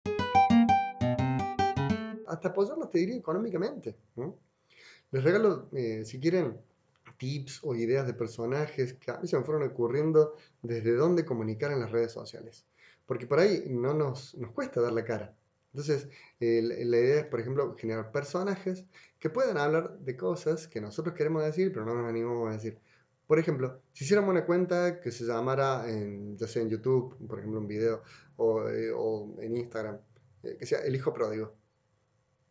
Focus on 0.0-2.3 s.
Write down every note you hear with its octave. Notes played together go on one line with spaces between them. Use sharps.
G#4
B4
G5
A#3
G5
B2
C3
G4
G4
C#3
A3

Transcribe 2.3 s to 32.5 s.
Hasta apoyarlos, te diría, económicamente. Les regalo, eh, si quieren, tips o ideas de personajes que a mí se me fueron ocurriendo desde dónde comunicar en las redes sociales. Porque por ahí no nos, nos cuesta dar la cara. Entonces, la idea es, por ejemplo, generar personajes que puedan hablar de cosas que nosotros queremos decir, pero no nos animamos a decir. Por ejemplo, si hiciéramos una cuenta que se llamara, en, ya sea en YouTube, por ejemplo, un video, o, eh, en Instagram, eh, que sea El Hijo Pródigo,